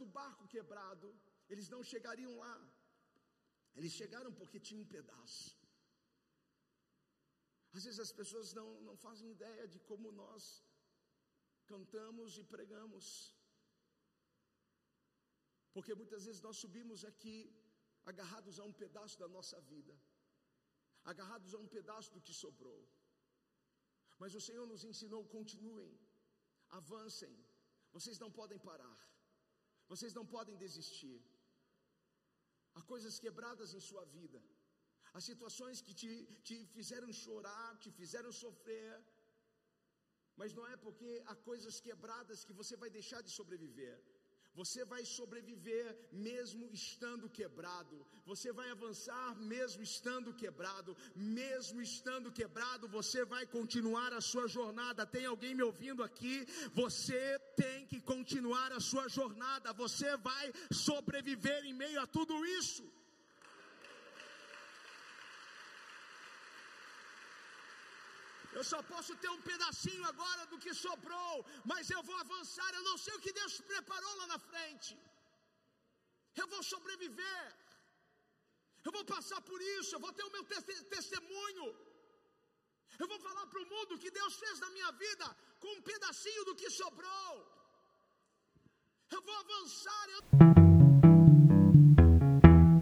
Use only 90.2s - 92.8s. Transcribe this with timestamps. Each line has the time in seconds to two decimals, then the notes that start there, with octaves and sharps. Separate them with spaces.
90.33 C#3
90.41 E3
90.56 F#2 E3
90.80 C#3
91.03 G2 E3
91.27 D3
91.50 G2
91.74 D3
91.97 E2
92.21 C#3
92.44 E2 E3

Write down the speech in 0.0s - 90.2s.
do barco quebrado, eles não chegariam lá. Eles chegaram porque tinham um pedaço. Às vezes as pessoas não, não fazem ideia de como nós cantamos e pregamos. Porque muitas vezes nós subimos aqui agarrados a um pedaço da nossa vida, agarrados a um pedaço do que sobrou. Mas o Senhor nos ensinou: continuem, avancem, vocês não podem parar, vocês não podem desistir. Há coisas quebradas em sua vida, há situações que te, te fizeram chorar, te fizeram sofrer, mas não é porque há coisas quebradas que você vai deixar de sobreviver. Você vai sobreviver mesmo estando quebrado. Você vai avançar mesmo estando quebrado. Mesmo estando quebrado, você vai continuar a sua jornada. Tem alguém me ouvindo aqui? Você tem que continuar a sua jornada. Você vai sobreviver em meio a tudo isso. Eu só posso ter um pedacinho agora do que sobrou, mas eu vou avançar. Eu não sei o que Deus preparou lá na frente. Eu vou sobreviver. Eu vou passar por isso. Eu vou ter o meu te testemunho. Eu vou falar para o mundo que Deus fez na minha vida com um pedacinho do que sobrou. Eu vou avançar, eu